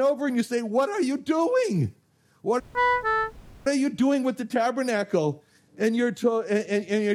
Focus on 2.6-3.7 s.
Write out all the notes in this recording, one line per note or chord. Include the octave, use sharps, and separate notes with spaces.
B4
A4